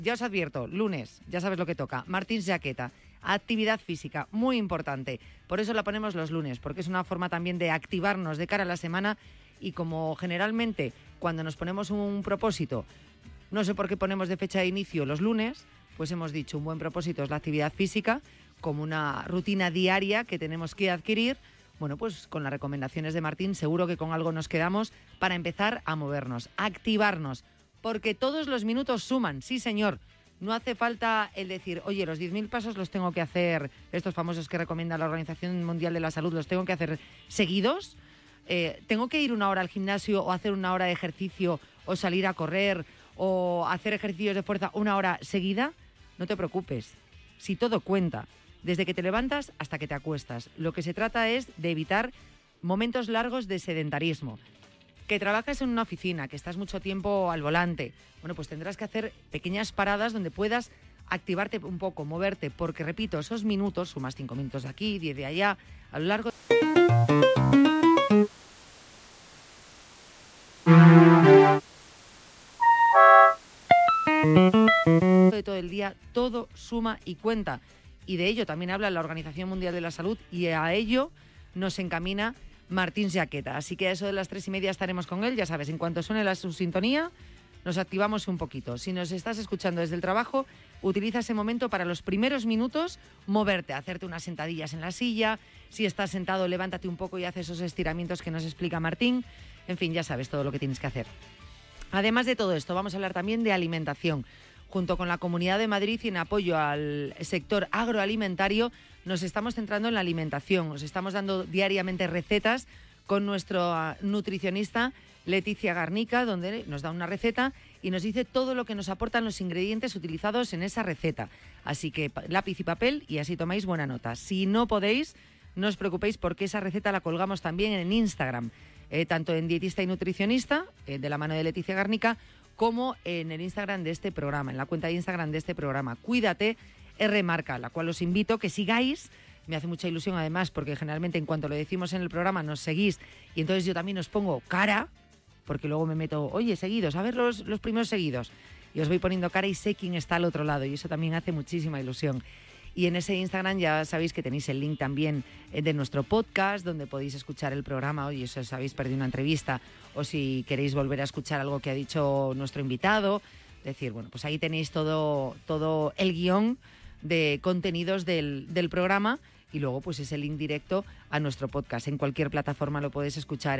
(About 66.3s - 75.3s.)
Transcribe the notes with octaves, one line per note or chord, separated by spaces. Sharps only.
A#4
D#4
F4
A#2
D3
C5
C2
C#4
D#4
E4
C#5
G#3
E3 F3
D3 G4
A#5
G4 C#5 E5 G5
F5
E6
D#4
D#3
F#3
A3
E5
E3
F#3